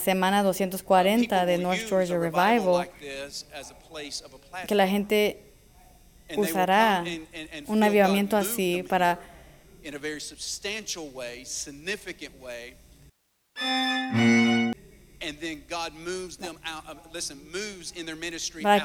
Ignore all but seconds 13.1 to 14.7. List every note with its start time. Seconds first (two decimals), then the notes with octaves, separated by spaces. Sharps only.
13.56 C4 D#6 A6
14.11 A#2 F#5